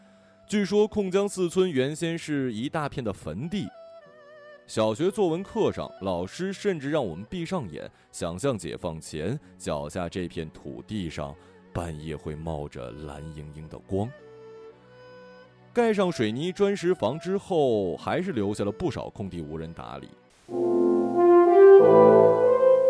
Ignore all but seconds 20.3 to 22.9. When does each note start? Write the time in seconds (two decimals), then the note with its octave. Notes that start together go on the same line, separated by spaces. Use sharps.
20.49 B2 A3 C4 F4
21.14 F4
21.47 G4
21.79 A2 E3 A3 B4
22.11 B4
22.44 C5